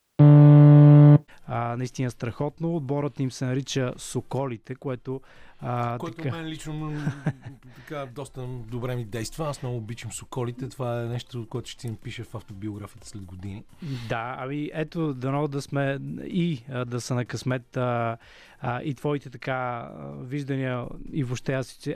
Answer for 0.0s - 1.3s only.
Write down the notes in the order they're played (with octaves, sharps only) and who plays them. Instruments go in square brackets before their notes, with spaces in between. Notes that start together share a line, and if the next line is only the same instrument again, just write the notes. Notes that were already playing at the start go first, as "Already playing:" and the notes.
[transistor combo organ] D3